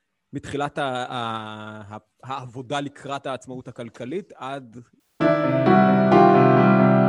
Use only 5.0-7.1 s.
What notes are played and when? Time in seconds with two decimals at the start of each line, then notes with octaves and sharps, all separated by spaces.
5.20 D#3 D4 E4
5.43 C3
5.66 G3 E4 F#4
5.88 C3
6.12 D#3 F4 G4
6.34 C3
6.57 G3
6.79 C3